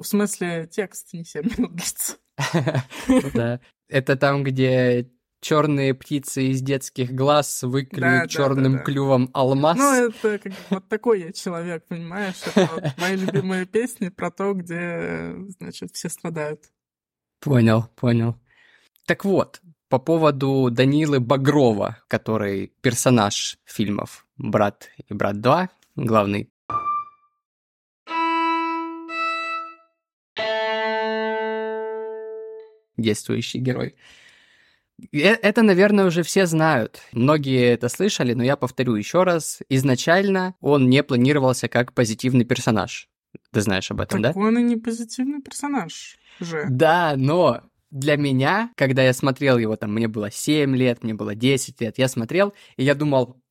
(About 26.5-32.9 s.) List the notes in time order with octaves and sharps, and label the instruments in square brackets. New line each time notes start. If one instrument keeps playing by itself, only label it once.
[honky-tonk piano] D6
[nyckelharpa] E4
E5
[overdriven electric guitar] A4 E5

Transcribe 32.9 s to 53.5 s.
действующий герой. Э, это, наверное, уже все знают. Многие это слышали, но я повторю еще раз. Изначально он не планировался как позитивный персонаж. Ты знаешь об этом, так да? он и не позитивный персонаж же. Да, но для меня, когда я смотрел его, там, мне было 7 лет, мне было 10 лет, я смотрел, и я думал,